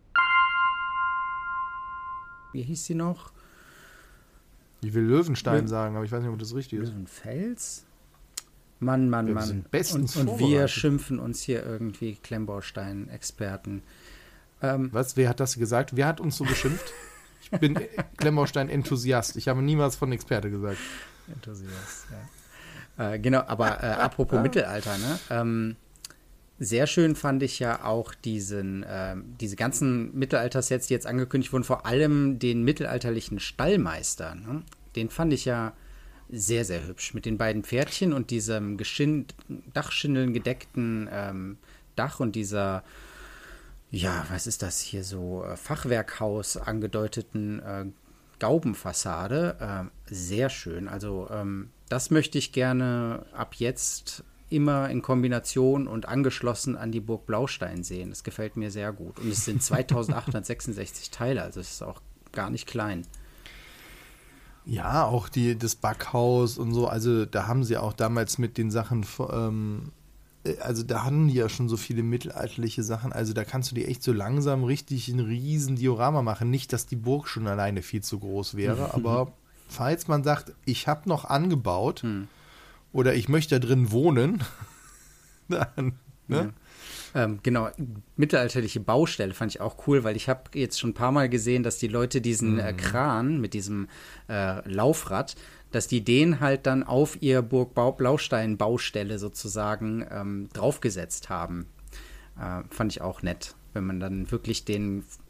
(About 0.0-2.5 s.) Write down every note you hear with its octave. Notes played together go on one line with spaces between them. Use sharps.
C6 F6